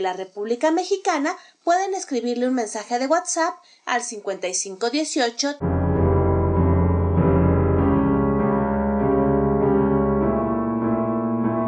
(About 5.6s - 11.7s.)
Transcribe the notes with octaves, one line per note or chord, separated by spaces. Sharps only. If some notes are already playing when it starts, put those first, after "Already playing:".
Already playing: F1 F2 C#3 E3 G3
F1 F2 C#3 E3 G3
F1 F2 C#3 E3 G3
F1 F2 C#3 E3 G3
C#2 C#3 G3 C#4 G4
C#2 C#3 G3 C#4 G4
C#2 C#3 G3 C#4 G4
C#2 C#3 G3 C#4 G4
A#2 A3 E4
A#2 A3 E4
A#2 A3 E4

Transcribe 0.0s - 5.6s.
la República Mexicana, pueden escribirle un mensaje de WhatsApp al 5518